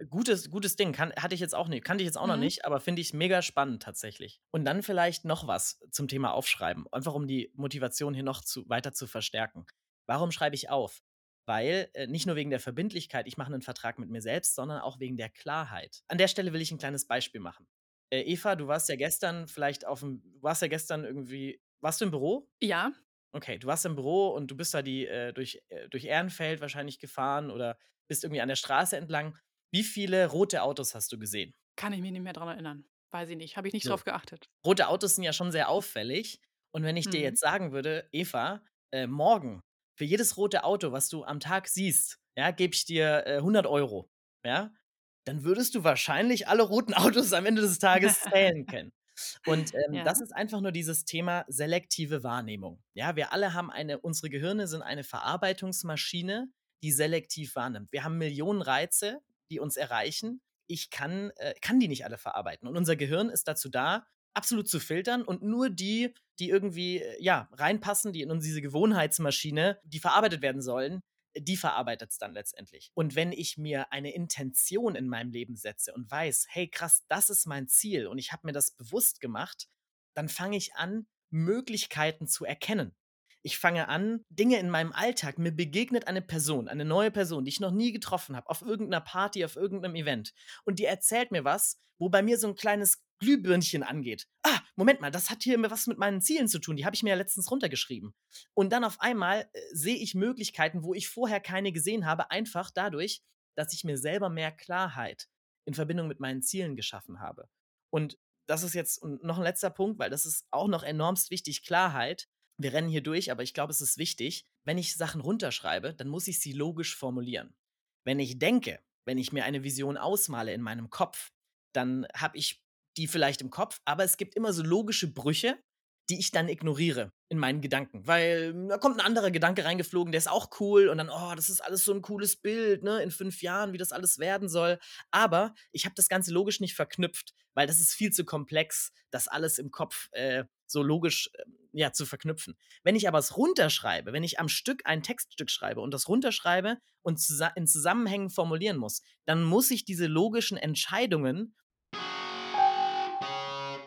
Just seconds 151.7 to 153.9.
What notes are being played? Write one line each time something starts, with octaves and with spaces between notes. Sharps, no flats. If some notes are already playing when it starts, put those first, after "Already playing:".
F#4 G#4
G5 G#5
G#4 C#5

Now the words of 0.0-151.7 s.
Gutes gutes Ding, kann hatte ich jetzt auch nicht kannte ich jetzt auch noch Mhm. nicht, aber finde ich mega spannend tatsächlich. Und dann vielleicht noch was zum Thema Aufschreiben, einfach um die Motivation hier noch zu weiter zu verstärken. Warum schreibe ich auf? Weil, äh, nicht nur wegen der Verbindlichkeit, ich mache 'nen Vertrag mit mir selbst, sondern auch wegen der Klarheit. An der Stelle will ich 'n kleines Beispiel machen. Äh, Eva, du warst ja gestern vielleicht auf'm du warst ja gestern irgendwie warst du im Büro? Ja. Okay, du warst im Büro und du bist da die äh, durch äh, durch Ehrenfeld wahrscheinlich gefahren oder bist irgendwie an der Straße entlang. Wie viele rote Autos hast du gesehen? Kann ich mich nicht mehr dran erinnern. Weiß ich nicht. Habe ich nicht So. drauf geachtet. Rote Autos sind ja schon sehr auffällig. Und wenn ich dir Mhm. jetzt sagen würde: „Eva, äh, morgen für jedes rote Auto, was du am Tag siehst, ja, gebe ich dir, äh, 100 €“, ja, dann würdest du wahrscheinlich alle roten Autos am Ende des Tages zählen können. Und, ähm, Ja. das ist einfach nur dieses Thema selektive Wahrnehmung. Ja, wir alle haben eine unsere Gehirne sind eine Verarbeitungsmaschine, die selektiv wahrnimmt. Wir haben Millionen Reize, die uns erreichen. Ich kann äh, kann die nicht alle verarbeiten. Und unser Gehirn ist dazu da, absolut zu filtern und nur die, die irgendwie, äh, ja, reinpassen, die in uns diese Gewohnheitsmaschine, die verarbeitet werden sollen, die verarbeitet's dann letztendlich. Und wenn ich mir eine Intention in meinem Leben setze und weiß: „Hey, krass, das ist mein Ziel und ich habe mir das bewusst gemacht“, dann fange ich an, Möglichkeiten zu erkennen. Ich fange an, Dinge in meinem Alltag mir begegnet eine Person, eine neue Person, die ich noch nie getroffen habe, auf irgend 'ner Party, auf irgendeinem Event. Und die erzählt mir was, wo bei mir so 'n kleines Glühbirnchen angeht. „Ah, Moment mal, das hat hier was mit meinen Zielen zu tun, die habe ich mir ja letztens runtergeschrieben.“ Und dann auf einmal, äh, sehe ich Möglichkeiten, wo ich vorher keine gesehen habe, einfach dadurch, dass ich mir selber mehr Klarheit in Verbindung mit meinen Zielen geschaffen habe. Und das ist jetzt noch 'n letzter Punkt, weil das ist auch noch enormst wichtig, Klarheit. Wir rennen hier durch, aber ich glaube, es ist wichtig. Wenn ich Sachen runterschreibe, dann muss ich sie logisch formulieren. Wenn ich denke, wenn ich mir eine Vision ausmale in meinem Kopf, dann habe ich die vielleicht im Kopf, aber es gibt immer so logische Brüche, die ich dann ignoriere in meinen Gedanken, weil da kommt 'n anderer Gedanke reingeflogen, der ist auch cool und dann: „Oh, das ist alles so 'n cooles Bild, ne, in 5 Jahren, wie das alles werden soll.“ Aber ich habe das Ganze logisch nicht verknüpft, weil das ist viel zu komplex, das alles im Kopf, äh, so logisch, ähm, ja, zu verknüpfen. Wenn ich aber es runterschreibe, wenn ich am Stück ein Textstück schreibe und das runterschreibe und in Zusammenhängen formulieren muss, dann muss ich diese logischen Entscheidungen,